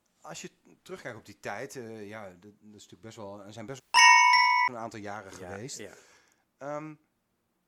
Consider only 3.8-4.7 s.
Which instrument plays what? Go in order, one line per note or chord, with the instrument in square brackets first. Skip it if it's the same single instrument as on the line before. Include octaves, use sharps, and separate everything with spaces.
[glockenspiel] A#5 B5 A#6 C#7
B6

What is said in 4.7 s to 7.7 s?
wel een aantal jaren Ja, geweest. Ja. Ehm,